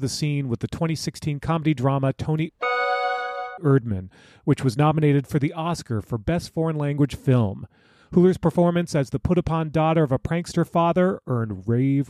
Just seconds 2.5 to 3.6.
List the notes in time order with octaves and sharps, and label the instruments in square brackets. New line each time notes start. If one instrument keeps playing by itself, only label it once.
[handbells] B4 D#6 C#7 [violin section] C#5 F#5